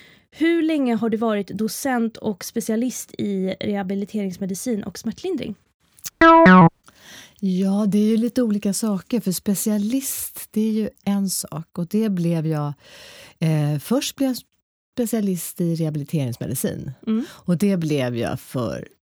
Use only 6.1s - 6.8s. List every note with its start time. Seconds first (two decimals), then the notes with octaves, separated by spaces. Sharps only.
6.21 E4
6.46 F#3
6.61 E3